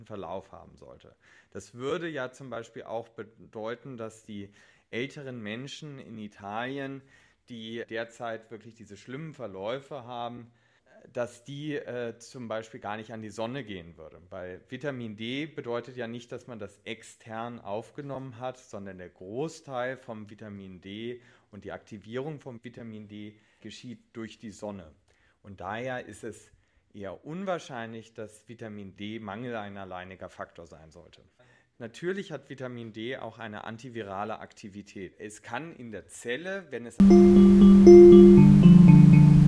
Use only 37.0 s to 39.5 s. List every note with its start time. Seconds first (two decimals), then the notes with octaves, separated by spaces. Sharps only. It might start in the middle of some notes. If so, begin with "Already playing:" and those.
Already playing: G3
37.10 F4
37.36 G3
37.61 G3
37.87 F4
38.12 G3
38.37 D3
38.63 F3
38.88 D3
39.13 D3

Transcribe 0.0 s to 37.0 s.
Verlauf haben sollte. Das würde ja zum Beispiel auch bedeuten, dass die älteren Menschen in Italien, die derzeit wirklich diese schlimmen Verläufe haben, dass die äh, zum Beispiel gar nicht an die Sonne gehen würde. Weil Vitamin D bedeutet ja nicht, dass man das extern aufgenommen hat, sondern der Großteil vom Vitamin D und die Aktivierung vom Vitamin D geschieht durch die Sonne. Und daher ist es eher unwahrscheinlich, dass Vitamin D Mangel ein alleiniger Faktor sein sollte. Natürlich hat Vitamin D auch eine antivirale Aktivität. Es kann in der Zelle, wenn es